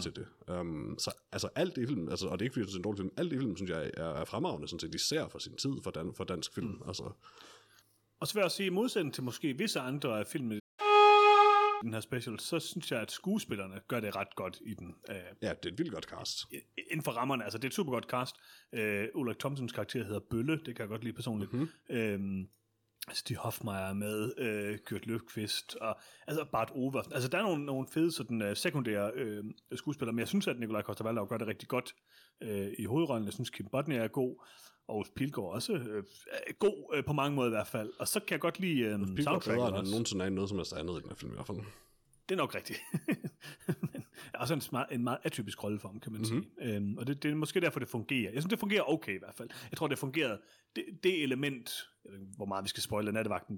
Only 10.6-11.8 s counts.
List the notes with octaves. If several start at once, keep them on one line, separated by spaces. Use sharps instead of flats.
G#4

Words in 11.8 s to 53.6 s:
den her special, så synes jeg, at skuespillerne gør det ret godt i den. Øh, ja, det er et vildt godt cast. inden for rammerne. Altså, det er et super godt cast. Øh, Ulrik Thomsens karakter hedder Bølle, det kan jeg godt lide personligt. Mm-hmm. Øhm, Stig Hofmeier er med, øh, Kurt Løfqvist, og altså Bart Oversen. Altså, der er nogle, nogle fede sådan, uh, sekundære øh, skuespillere, men jeg synes, at Nikolaj Koster gør det rigtig godt øh, i hovedrollen. Jeg synes, Kim Bodnia er god, og Pilgaard også øh, er god øh, på mange måder i hvert fald. Og så kan jeg godt lide øh, soundtracket bedre, end også. nogensinde er noget som helst andet i den her film i hvert fald. Det er nok rigtigt. Men er også en, smart, en meget atypisk rolle for ham, kan man mm-hmm. sige. Øhm, og det, det er måske derfor, det fungerer. Jeg synes, det fungerer okay i hvert fald. Jeg tror, det fungerede. Det, det element, jeg ved hvor meget vi skal spoile nattevagten.